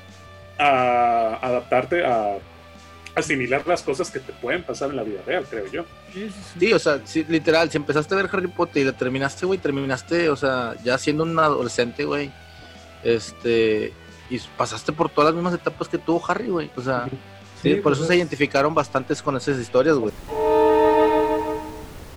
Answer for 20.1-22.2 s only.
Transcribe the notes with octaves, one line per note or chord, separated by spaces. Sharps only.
D#4 A4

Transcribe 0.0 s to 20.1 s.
a adaptarte a asimilar las cosas que te pueden pasar en la vida real, creo yo. Sí, o sea, literal, si empezaste a ver Harry Potter y la terminaste, güey, terminaste, o sea, ya siendo un adolescente, güey, este, y pasaste por todas las mismas etapas que tuvo Harry, güey. O sea, sí, por eso pues se identificaron bastantes con esas historias, güey.